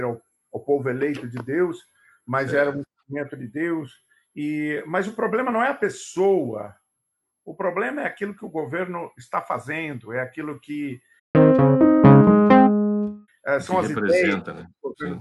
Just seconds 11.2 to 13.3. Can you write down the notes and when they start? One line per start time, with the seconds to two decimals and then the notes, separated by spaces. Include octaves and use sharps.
11.35 D#3 C4
11.58 C#3 C4
11.81 D#4
12.04 C#3 G#3
12.27 G#3
12.50 G#3 C4